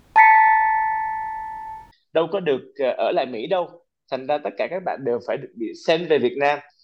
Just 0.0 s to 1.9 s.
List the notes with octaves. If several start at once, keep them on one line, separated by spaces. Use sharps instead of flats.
A5 A#5 A6 B6 C#7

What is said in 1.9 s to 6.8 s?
đâu có được ờ, ở lại Mỹ đâu. Thành ra tất cả các bạn đều phải được bị send về Việt Nam.